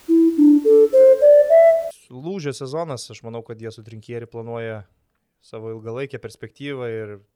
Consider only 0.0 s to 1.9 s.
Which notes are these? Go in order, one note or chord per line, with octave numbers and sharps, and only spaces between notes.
E4
D4
A4
C5
D5
E5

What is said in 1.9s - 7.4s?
lūžio sezonas, aš manau, kad jie su Trinkieri planuoja savo ilgalaikę perspektyvą ir